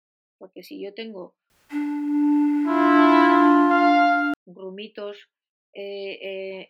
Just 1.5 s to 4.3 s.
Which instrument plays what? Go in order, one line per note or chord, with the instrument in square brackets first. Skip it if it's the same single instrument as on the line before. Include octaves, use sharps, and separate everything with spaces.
[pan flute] D4
[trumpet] E4 [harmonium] F4
[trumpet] F5